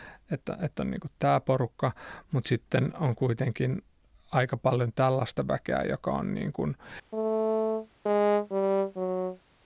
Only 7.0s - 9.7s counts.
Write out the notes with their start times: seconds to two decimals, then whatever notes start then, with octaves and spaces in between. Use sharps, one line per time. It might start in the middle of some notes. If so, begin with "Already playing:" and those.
7.13 A3
8.06 G#3
8.51 G3
8.96 F#3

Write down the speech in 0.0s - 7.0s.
että, että on niin kuin tämä porukka, mutta sitten on kuitenkin aika paljon tällaista väkeä, joka on niin kuin